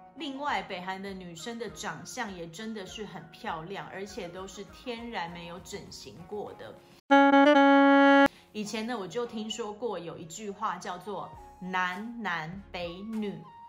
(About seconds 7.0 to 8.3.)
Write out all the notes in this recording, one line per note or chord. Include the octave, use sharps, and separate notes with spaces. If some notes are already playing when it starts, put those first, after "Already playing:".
C#4
C#4
D4
C#4